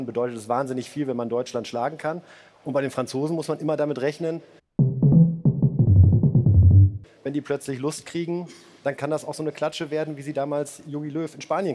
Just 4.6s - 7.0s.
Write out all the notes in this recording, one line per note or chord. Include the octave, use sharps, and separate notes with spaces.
C3
C#3
E3
C3
C3
A#2
G2
F2
G#2
A#2
C3
A#2
G#2
E2
F2
G2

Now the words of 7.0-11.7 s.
wenn die plötzlich Lust kriegen, dann kann das auch so eine Klatsche werden, wie sie damals Jogi Löw in Spanien